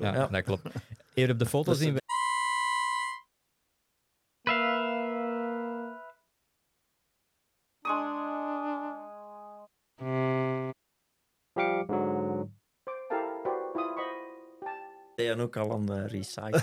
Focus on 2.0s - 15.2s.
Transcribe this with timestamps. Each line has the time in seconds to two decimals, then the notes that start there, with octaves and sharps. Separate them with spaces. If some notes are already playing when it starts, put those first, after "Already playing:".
2.10 B5 C6
4.47 A#3 B4 E5 F5
7.85 G#3 D4 C#6 D#6
10.02 C3
11.56 F3 G3 G4 F5 D6 C#7
11.89 G#2 D3 F#3
12.87 C5 D6
13.10 E4 G4 A4 A#4 F5 A5
13.45 F#4 G4 B4 C5 D5
13.75 E4 F4 B5 D#6
13.97 C5 D#5 F#5 B5 C#6
14.62 G4 A5